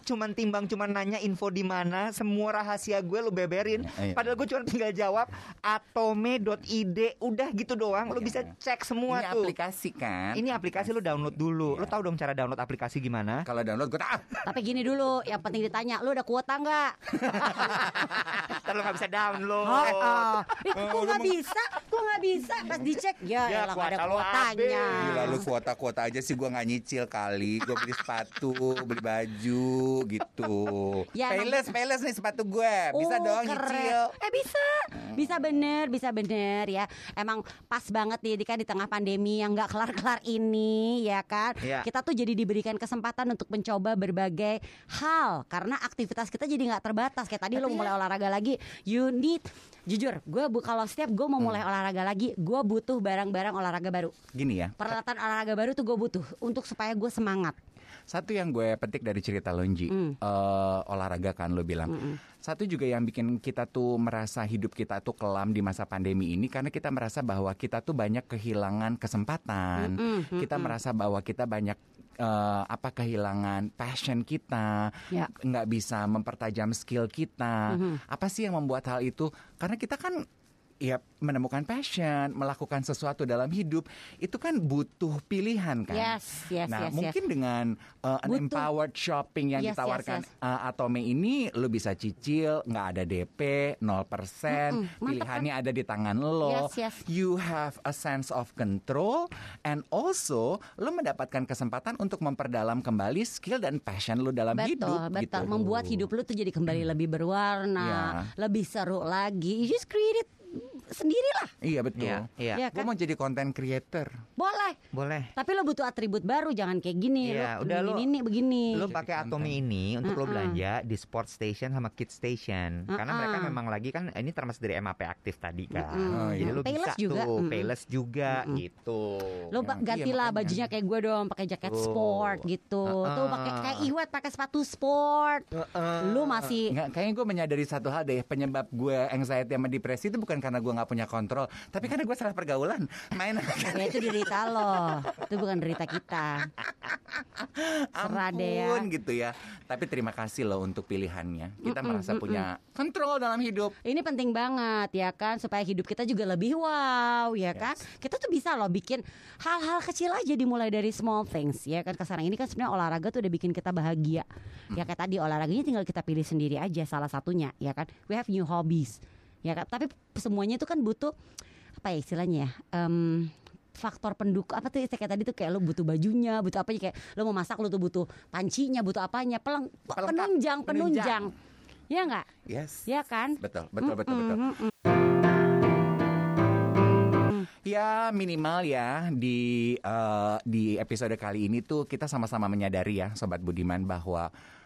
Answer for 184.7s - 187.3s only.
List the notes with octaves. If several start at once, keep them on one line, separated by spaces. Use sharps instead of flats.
C3 F3 A#3 F4
C3 F3 A#3 F4
E3 A#3 D4
E3 A#3 D4
A2 G3 C4
A2 G3 C4
A2 E3 G3 C4